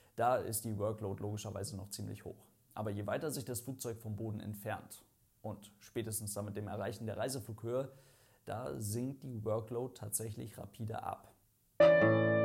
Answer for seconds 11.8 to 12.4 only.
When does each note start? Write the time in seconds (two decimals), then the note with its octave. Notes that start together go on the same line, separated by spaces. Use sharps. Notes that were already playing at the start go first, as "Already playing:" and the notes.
Already playing: E3 C#4 D5
12.01 A2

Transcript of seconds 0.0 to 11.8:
Da ist die Workload logischerweise noch ziemlich hoch. Aber je weiter sich das Flugzeug vom Boden entfernt und spätestens dann mit dem Erreichen der Reiseflughöhe, da sinkt die Workload tatsächlich rapide ab.